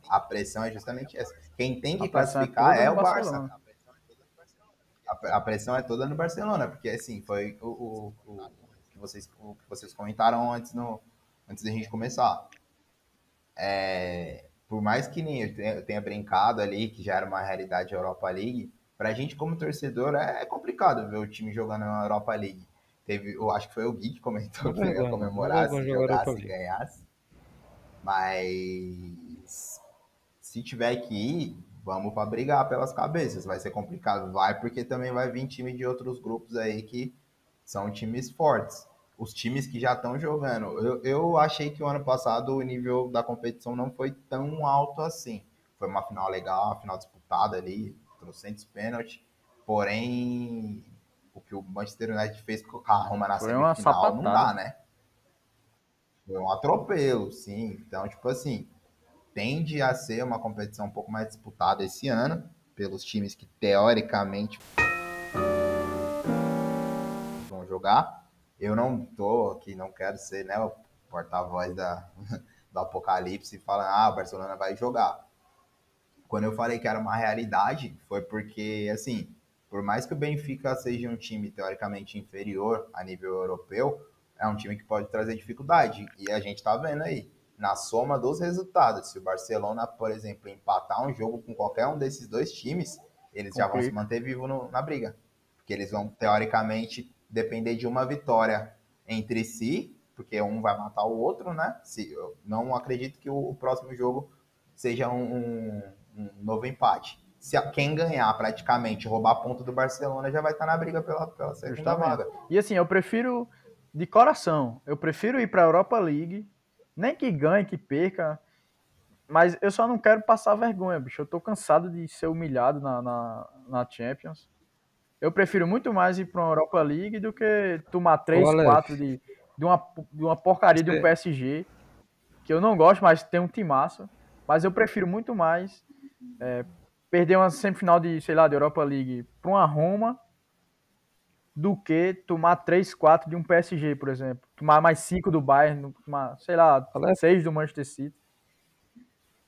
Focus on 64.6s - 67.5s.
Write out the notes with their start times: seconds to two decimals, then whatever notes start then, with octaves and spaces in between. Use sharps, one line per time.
64.78 F3 D#6 E6 A#6 D#7
65.34 F1 F#3 D4 D5 D#6
66.24 E3 G3 A#3 C#4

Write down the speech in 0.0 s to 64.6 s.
A pressão é justamente essa. Quem tem que é classificar é, é o Barça. A pressão é toda no Barcelona, porque assim, foi o, o, o, que, vocês, o que vocês comentaram antes, no, antes da gente começar. É, por mais que nem eu tenha brincado ali, que já era uma realidade Europa League, pra gente como torcedor é complicado ver o time jogando na Europa League. Teve, eu acho que foi o Gui que comentou que ia comemorar se jogasse e ganhasse. Mas se tiver que ir, vamos para brigar pelas cabeças. Vai ser complicado, vai, porque também vai vir time de outros grupos aí que são times fortes. Os times que já estão jogando. Eu, eu achei que o ano passado o nível da competição não foi tão alto assim. Foi uma final legal, uma final disputada ali, trocentos pênalti. Porém, o que o Manchester United fez com a Roma na foi semifinal não dá, né? Foi um atropelo, sim. Então, tipo assim, tende a ser uma competição um pouco mais disputada esse ano, pelos times que teoricamente